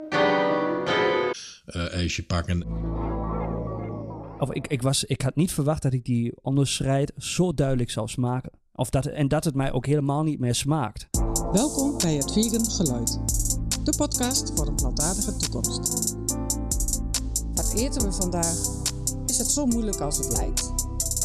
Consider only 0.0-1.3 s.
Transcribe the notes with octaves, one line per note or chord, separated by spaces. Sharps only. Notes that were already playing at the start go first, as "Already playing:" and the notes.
Already playing: D#4
C#3 F#3 B3 D4 G4
D#4
F4
F#4
F3 G#3 B3 E4 F4 A4
F#4
F4
F#4